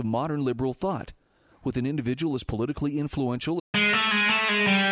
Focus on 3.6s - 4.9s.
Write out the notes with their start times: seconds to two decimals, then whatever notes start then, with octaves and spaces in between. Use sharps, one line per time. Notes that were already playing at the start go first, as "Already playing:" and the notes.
3.74 G#3
3.93 A3
4.11 G#3
4.30 A3
4.49 G#3
4.67 G3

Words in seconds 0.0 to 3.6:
of modern liberal thought, with an individual as politically influential